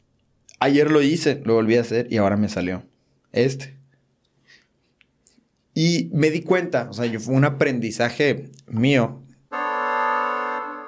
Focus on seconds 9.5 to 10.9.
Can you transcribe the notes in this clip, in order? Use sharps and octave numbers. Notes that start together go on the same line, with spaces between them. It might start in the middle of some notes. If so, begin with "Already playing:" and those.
B3 D4 A4 C5 C#5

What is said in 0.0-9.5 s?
Ayer lo hice, lo volví a hacer y ahora me salió este. Y me di cuenta, o sea, yo fue un aprendizaje mío.